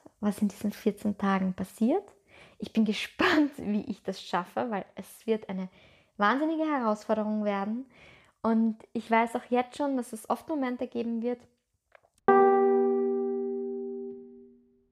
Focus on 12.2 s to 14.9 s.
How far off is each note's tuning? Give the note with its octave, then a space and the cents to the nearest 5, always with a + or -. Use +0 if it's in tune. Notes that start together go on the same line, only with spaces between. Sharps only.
B3 -30 G4 +0